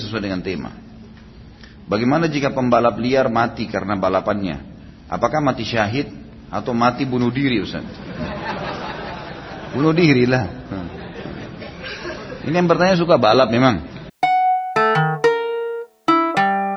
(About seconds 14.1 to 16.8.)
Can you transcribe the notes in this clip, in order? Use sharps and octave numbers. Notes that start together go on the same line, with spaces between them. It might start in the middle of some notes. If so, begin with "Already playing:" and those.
F#5
A3
D#3
A#4
E4
G3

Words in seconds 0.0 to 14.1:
sesuai dengan tema. Bagaimana jika pembalap liar mati karena balapannya? Apakah mati syahid atau mati bunuh diri Ustaz? Bunuh diri lah. Ini yang bertanya suka balap memang.